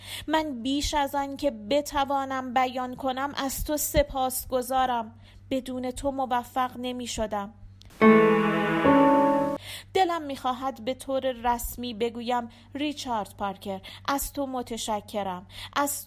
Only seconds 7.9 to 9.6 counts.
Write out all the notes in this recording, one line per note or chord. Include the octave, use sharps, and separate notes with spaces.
E3 G#3 A3
C#4 D4 C#5